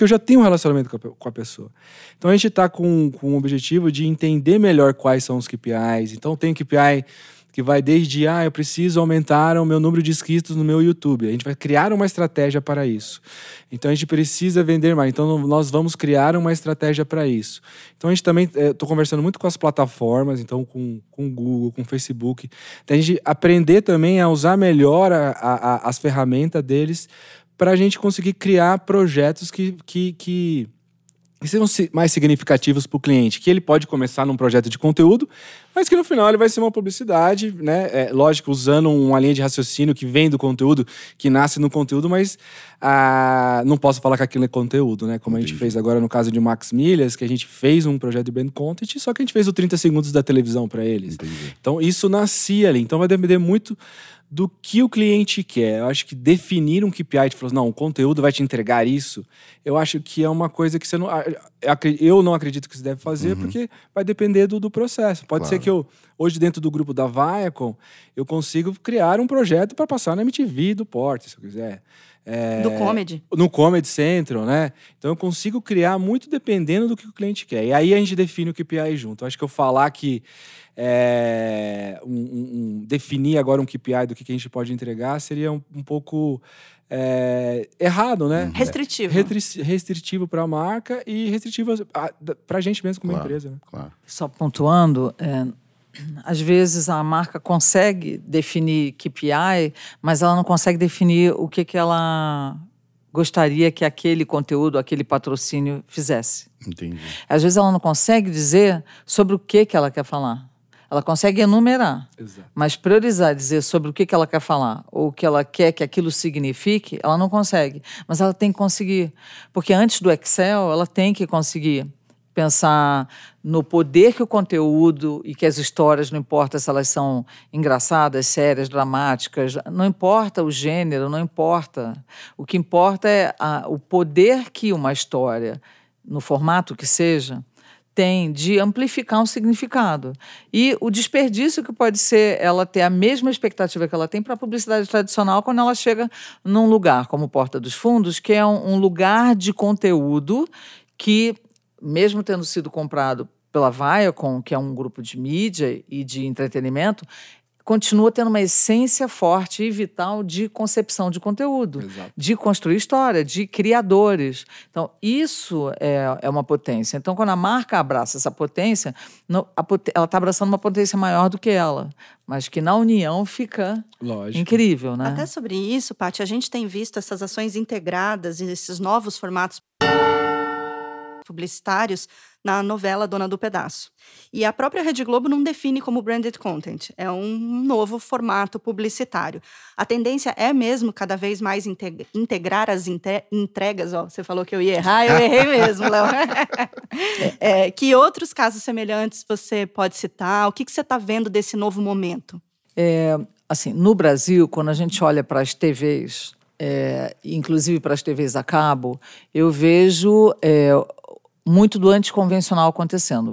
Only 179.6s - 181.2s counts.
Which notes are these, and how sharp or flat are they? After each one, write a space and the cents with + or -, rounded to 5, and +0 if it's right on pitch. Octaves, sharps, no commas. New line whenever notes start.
D4 -5 A#4 -45 F#5 +0